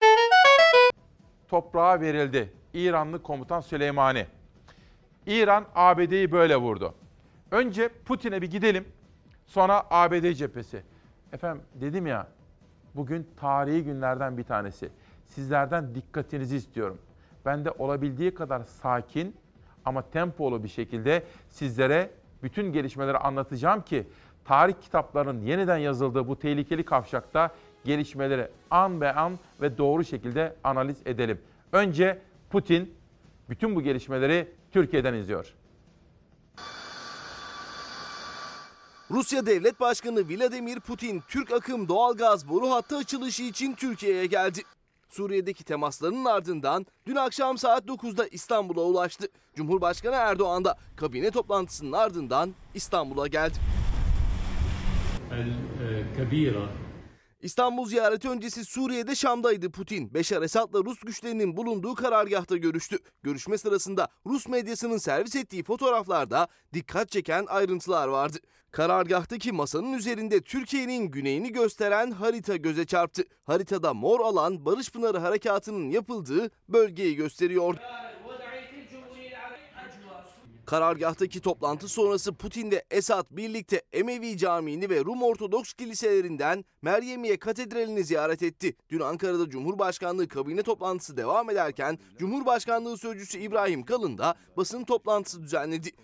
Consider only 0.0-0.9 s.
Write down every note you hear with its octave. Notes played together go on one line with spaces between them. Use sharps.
A4
A#4
F#5
C#5
E5
B4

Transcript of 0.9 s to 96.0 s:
toprağa verildi. İranlı komutan Süleymani. İran ABD'yi böyle vurdu. Önce Putin'e bir gidelim. Sonra ABD cephesi. Efendim dedim ya bugün tarihi günlerden bir tanesi. Sizlerden dikkatinizi istiyorum. Ben de olabildiği kadar sakin ama tempolu bir şekilde sizlere bütün gelişmeleri anlatacağım ki tarih kitaplarının yeniden yazıldığı bu tehlikeli kavşakta gelişmeleri an be an ve doğru şekilde analiz edelim. Önce Putin bütün bu gelişmeleri Türkiye'den izliyor. Rusya Devlet Başkanı Vladimir Putin Türk akım doğalgaz boru hattı açılışı için Türkiye'ye geldi. Suriye'deki temaslarının ardından dün akşam saat 9'da İstanbul'a ulaştı. Cumhurbaşkanı Erdoğan da kabine toplantısının ardından İstanbul'a geldi. İstanbul ziyareti öncesi Suriye'de Şam'daydı Putin. Beşar Esad'la Rus güçlerinin bulunduğu karargahta görüştü. Görüşme sırasında Rus medyasının servis ettiği fotoğraflarda dikkat çeken ayrıntılar vardı. Karargahtaki masanın üzerinde Türkiye'nin güneyini gösteren harita göze çarptı. Haritada mor alan Barış Pınarı Harekatı'nın yapıldığı bölgeyi gösteriyordu. Karargahtaki toplantı sonrası Putin'de Esad birlikte Emevi Camii'ni ve Rum Ortodoks kiliselerinden Meryemiye Katedrali'ni ziyaret etti. Dün Ankara'da Cumhurbaşkanlığı kabine toplantısı devam ederken Cumhurbaşkanlığı Sözcüsü İbrahim Kalın da basın toplantısı düzenledi.